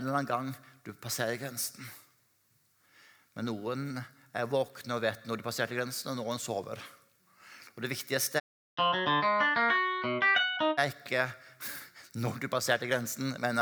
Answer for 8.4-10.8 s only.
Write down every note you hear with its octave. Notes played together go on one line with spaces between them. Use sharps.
F3
F#3
D3
G#3
D4
A#3
F#4
B2
G4
F#5
D#4